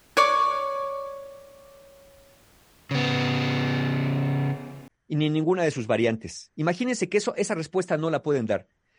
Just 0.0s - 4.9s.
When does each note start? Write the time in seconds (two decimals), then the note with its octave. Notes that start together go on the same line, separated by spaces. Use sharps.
0.17 C#5 D5 D6
2.91 C#3 B3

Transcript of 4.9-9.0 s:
y ni ninguna de sus variantes. Imagínense que eso, esa respuesta no la pueden dar.